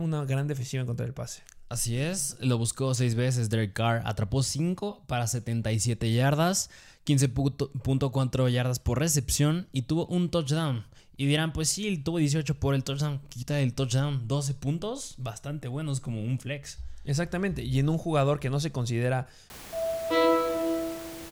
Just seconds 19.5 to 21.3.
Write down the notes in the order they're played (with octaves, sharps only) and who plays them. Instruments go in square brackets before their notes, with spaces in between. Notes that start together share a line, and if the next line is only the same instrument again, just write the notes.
[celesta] E5
[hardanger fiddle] E4 [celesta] B4
[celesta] E4